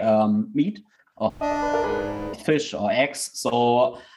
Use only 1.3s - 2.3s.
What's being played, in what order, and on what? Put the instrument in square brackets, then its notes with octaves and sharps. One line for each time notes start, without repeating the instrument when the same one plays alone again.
[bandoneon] D4 [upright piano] D#5
[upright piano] D5
B4
A#4 D5
[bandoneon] G#2 [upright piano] G#4 B4